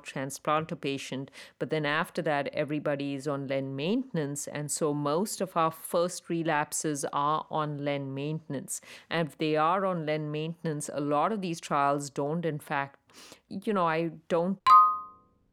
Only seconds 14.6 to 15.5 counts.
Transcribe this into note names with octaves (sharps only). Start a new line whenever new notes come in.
C6 D#6